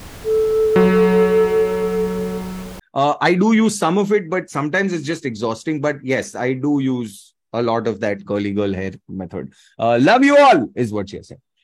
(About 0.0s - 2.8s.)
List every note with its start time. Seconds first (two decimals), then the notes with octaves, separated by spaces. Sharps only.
0.25 A4
0.76 F#3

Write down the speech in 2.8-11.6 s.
Uh, I do use some of it, but sometimes it's just exhausting. But yes, I do use a lot of that curly girl hair method. Uh, love you all, is what she has said.